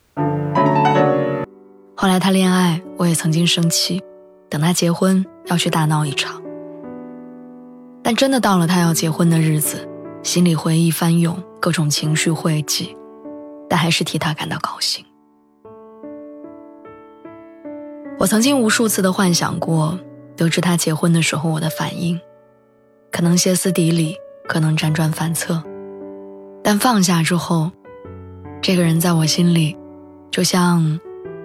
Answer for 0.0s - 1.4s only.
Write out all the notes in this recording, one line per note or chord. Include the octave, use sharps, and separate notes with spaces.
G2 D3 F3
D3 F#3 A3 C#4 B5
A#5
A5
F#5
C#3 F#3 A#3 D4 C#5